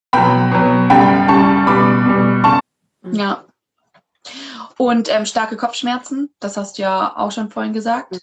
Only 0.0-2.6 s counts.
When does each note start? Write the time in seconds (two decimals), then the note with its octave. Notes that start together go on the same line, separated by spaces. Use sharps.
0.13 B2 F#3 G5 B5
0.52 B2 F#3
0.90 F#2 C#3 G3 G5 B5
1.28 F#2 C#3 G3 A5 C#6
1.67 B2 G3 B5 D6
2.06 B2 G3
2.44 C#3 A5 C#6